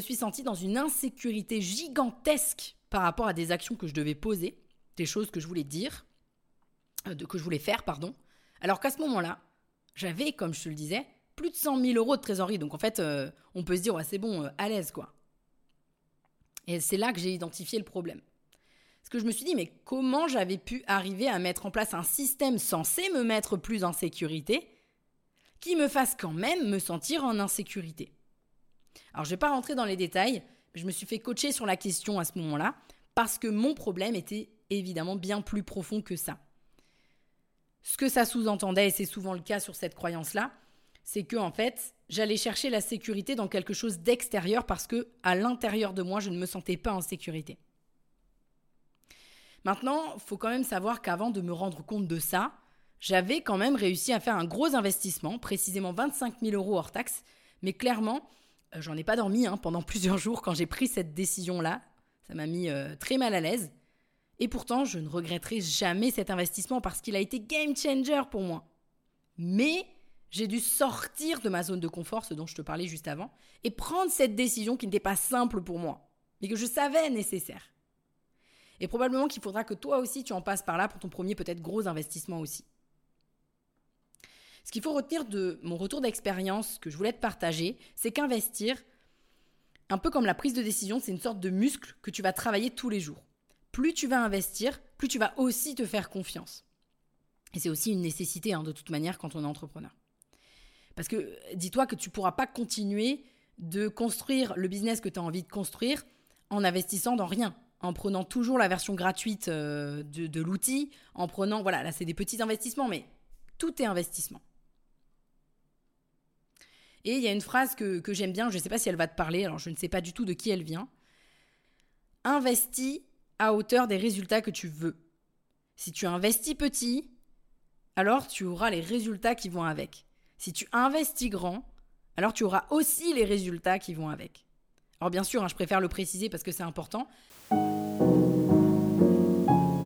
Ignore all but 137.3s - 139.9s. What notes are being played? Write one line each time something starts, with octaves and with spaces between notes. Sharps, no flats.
G#2 D#3 G#3 F#5
F1 F2 D#3 F#3 B3
G#1 G#2 F#3
F#2 F3 A#3 C#4
F2 C#3 F3 G#5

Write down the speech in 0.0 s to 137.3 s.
suis sentie dans une insécurité gigantesque par rapport à des actions que je devais poser, des choses que je voulais dire, euh, que je voulais faire, pardon. Alors qu'à ce moment-là, j'avais, comme je te le disais, plus de 100 000 euros de trésorerie. Donc en fait, euh, on peut se dire, ouais, c'est bon, euh, à l'aise, quoi. Et c'est là que j'ai identifié le problème. Parce que je me suis dit, mais comment j'avais pu arriver à mettre en place un système censé me mettre plus en sécurité qui me fasse quand même me sentir en insécurité? Alors je ne vais pas rentrer dans les détails, mais je me suis fait coacher sur la question à ce moment-là parce que mon problème était évidemment bien plus profond que ça. Ce que ça sous-entendait, et c'est souvent le cas sur cette croyance-là, c'est que en fait, j'allais chercher la sécurité dans quelque chose d'extérieur parce que à l'intérieur de moi, je ne me sentais pas en sécurité. Maintenant, faut quand même savoir qu'avant de me rendre compte de ça, j'avais quand même réussi à faire un gros investissement, précisément 25 000 euros hors taxe, mais clairement, euh, j'en ai pas dormi hein, pendant plusieurs jours quand j'ai pris cette décision-là. Ça m'a mis euh, très mal à l'aise. Et pourtant, je ne regretterai jamais cet investissement parce qu'il a été game changer pour moi. Mais j'ai dû sortir de ma zone de confort, ce dont je te parlais juste avant, et prendre cette décision qui n'était pas simple pour moi, mais que je savais nécessaire. Et probablement qu'il faudra que toi aussi tu en passes par là pour ton premier peut-être gros investissement aussi. Ce qu'il faut retenir de mon retour d'expérience que je voulais te partager, c'est qu'investir, un peu comme la prise de décision, c'est une sorte de muscle que tu vas travailler tous les jours. Plus tu vas investir, plus tu vas aussi te faire confiance. Et c'est aussi une nécessité hein, de toute manière quand on est entrepreneur. Parce que dis-toi que tu ne pourras pas continuer de construire le business que tu as envie de construire en investissant dans rien, en prenant toujours la version gratuite euh, de, l'outil, en prenant, voilà, là c'est des petits investissements, mais tout est investissement. Et il y a une phrase que j'aime bien, je ne sais pas si elle va te parler, alors je ne sais pas du tout de qui elle vient. Investis à hauteur des résultats que tu veux. Si tu investis petit, alors tu auras les résultats qui vont avec. Si tu investis grand, alors tu auras aussi les résultats qui vont avec. Alors bien sûr, hein, je préfère le préciser parce que c'est important.